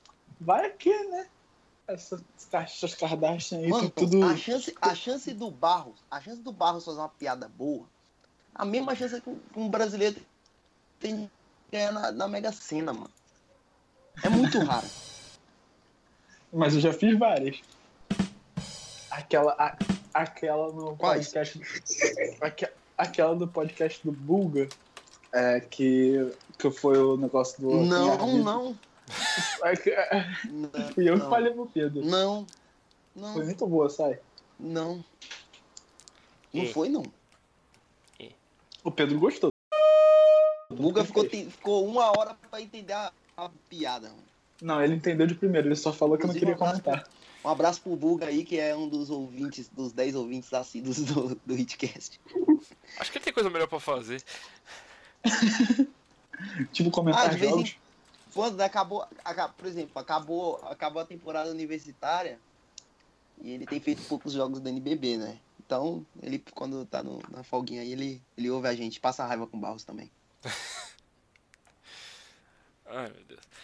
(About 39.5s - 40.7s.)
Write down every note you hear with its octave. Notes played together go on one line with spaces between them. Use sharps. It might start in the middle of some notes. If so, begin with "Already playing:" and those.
D#5